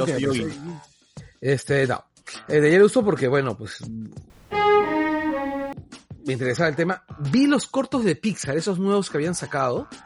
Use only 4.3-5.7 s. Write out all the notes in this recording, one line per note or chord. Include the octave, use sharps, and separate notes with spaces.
G#4
D#4
C#4